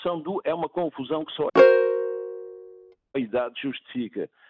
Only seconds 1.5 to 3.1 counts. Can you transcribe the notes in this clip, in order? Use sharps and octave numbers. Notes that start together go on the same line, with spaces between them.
F#4 A#4 C5